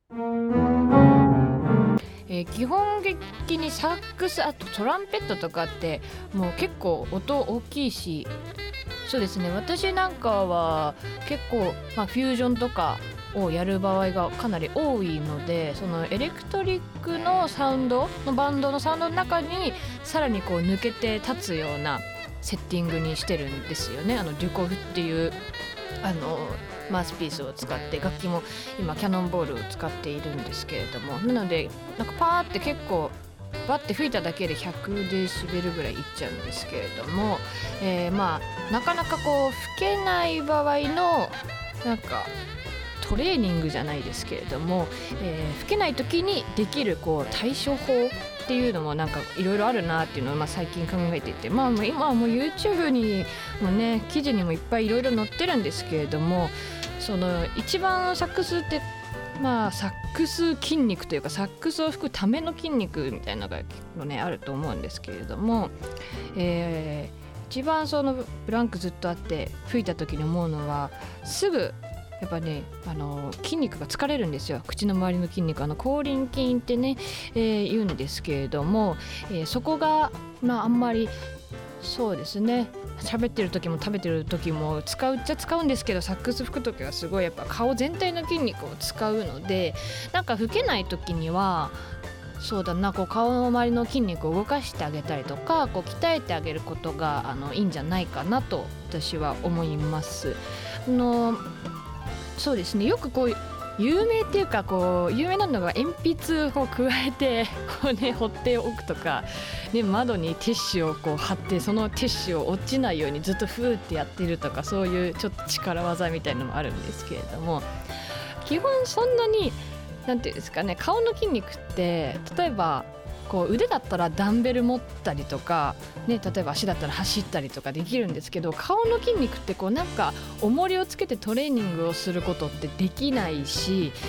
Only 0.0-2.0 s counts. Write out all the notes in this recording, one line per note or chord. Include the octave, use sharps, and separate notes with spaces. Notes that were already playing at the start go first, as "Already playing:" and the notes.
A#3
E2 B3
F1 D2 C#3 G3 C4 C#4
D#2 C3
C3 D#3 G3 A3 A#3